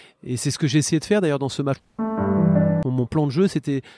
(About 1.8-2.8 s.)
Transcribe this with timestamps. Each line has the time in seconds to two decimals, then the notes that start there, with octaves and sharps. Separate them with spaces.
1.99 A3
2.17 G2
2.37 E3
2.55 D4